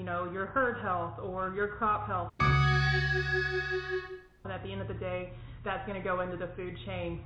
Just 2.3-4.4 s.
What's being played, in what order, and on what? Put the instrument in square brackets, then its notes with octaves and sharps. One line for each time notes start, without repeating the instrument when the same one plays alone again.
[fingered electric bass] C#2 C#3 A3 [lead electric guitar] F#4 [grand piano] D6 D#6 C#7 [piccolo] G#6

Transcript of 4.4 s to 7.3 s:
And at the end of the day, that's going to go into the food chain.